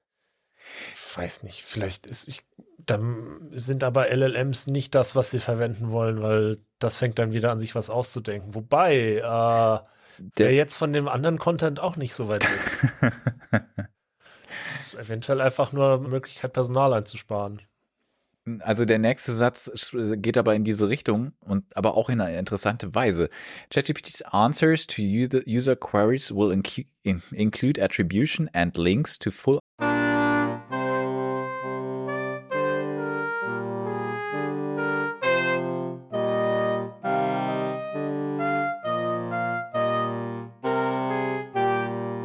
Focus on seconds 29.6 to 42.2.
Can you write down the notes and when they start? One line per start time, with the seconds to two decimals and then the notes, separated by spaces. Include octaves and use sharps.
29.80 A#2 G3 D4
30.71 C3 G3 C5
31.16 C5
31.61 C3 G3
32.06 D5
32.51 D3 G3 C5
32.96 A#4
33.41 A#2 G3
33.87 G#4
34.32 D3 G3
34.77 A#4
35.23 C3 F3 C5
36.13 A#2 G3 D#5
37.03 C3 D#3 G3 F5
37.48 D#5
37.93 D3 G3
38.38 F5
38.84 A#2 F3 D#5
39.29 F5
39.74 A#2 G3 D#5
40.64 C3 G3 A#4
41.10 G#4
41.54 A#2 G3 G4